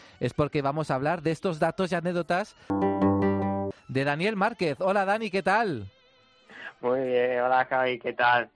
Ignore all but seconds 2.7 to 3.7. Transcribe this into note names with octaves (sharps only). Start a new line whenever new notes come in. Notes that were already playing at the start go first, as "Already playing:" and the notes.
Already playing: G2 E4
G3
G2
G3 G4
G3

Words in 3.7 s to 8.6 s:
de Daniel Márquez. Hola Dani, ¿qué tal? Muy bien, hola Javi, ¿qué tal?